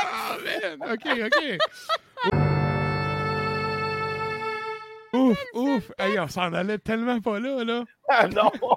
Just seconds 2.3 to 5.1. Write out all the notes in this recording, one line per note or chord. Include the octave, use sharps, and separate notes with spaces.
G1 C2 A#2 A4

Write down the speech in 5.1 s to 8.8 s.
ouf, ouf. Hey, on s'en allait tellement pas là, là. Ah non,